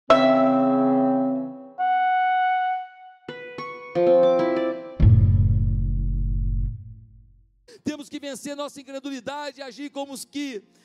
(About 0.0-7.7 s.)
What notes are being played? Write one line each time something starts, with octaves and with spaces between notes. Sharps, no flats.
C#3 E3 C4 E5
F#5
B4
C#6
F3
C4
D6
E4
D5
F#1 A2